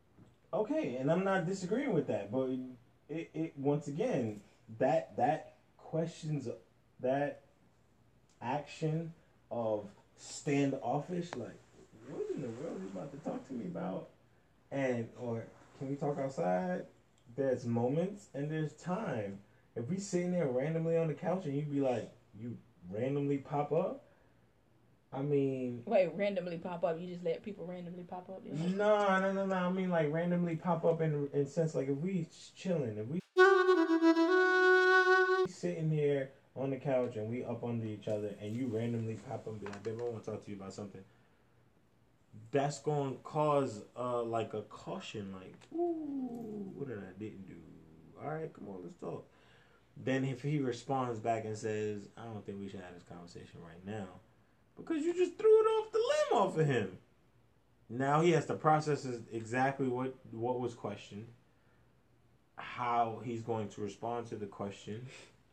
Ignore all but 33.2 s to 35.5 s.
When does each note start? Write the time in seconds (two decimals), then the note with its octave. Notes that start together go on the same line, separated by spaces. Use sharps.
33.37 F#4
33.45 G4
33.56 F#4
33.66 F#4
33.76 E4
33.87 E4
34.00 E4
34.15 E4
34.28 F#4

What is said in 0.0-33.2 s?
Okay, and I'm not disagreeing with that, but it, it once again that that questions that action of standoffish, like what in the world are you about to talk to me about? And or can we talk outside? There's moments and there's time. If we sitting there randomly on the couch and you be like, you randomly pop up, I mean, Wait, randomly pop up. You just let people randomly pop up. no, no, no, no. I mean, like randomly pop up in in sense like if we chilling, if we